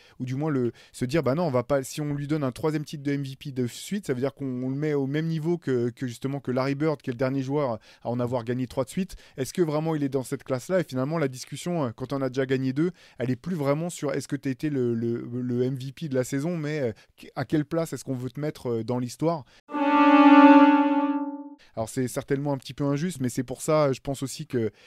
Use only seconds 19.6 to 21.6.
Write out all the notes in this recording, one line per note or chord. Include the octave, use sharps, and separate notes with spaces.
C#4 D4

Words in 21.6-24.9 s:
Alors c'est certainement un petit peu injuste, mais c'est pour ça, je pense aussi que